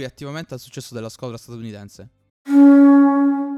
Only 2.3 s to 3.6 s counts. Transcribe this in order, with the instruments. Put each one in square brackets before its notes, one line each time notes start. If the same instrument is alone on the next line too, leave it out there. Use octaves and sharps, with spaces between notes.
[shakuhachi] C#4